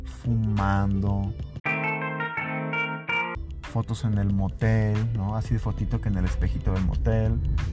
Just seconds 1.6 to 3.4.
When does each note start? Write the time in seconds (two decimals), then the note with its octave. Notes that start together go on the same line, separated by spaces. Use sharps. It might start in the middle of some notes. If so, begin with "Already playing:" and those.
1.66 D#3 A3 C4 G4
1.84 A4
2.02 C5
2.20 A#4
2.37 D#3 A3 C4 A4
2.73 A#4
3.09 F3 A#3 A#4